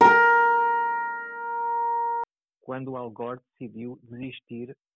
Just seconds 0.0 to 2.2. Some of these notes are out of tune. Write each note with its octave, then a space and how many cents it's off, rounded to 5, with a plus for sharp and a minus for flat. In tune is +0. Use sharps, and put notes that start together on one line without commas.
A#4 +10